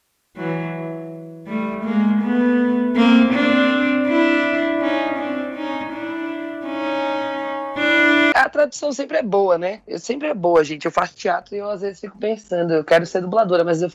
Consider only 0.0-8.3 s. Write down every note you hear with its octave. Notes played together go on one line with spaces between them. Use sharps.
E3 F#3
G3 A3
G#3 A#3
A3 B3
A#3 C4
C4 D4
D4 E4
C#4 D#4
C4 D4
C#4 D#4
D4 E4
C#4 D#4
D4 E4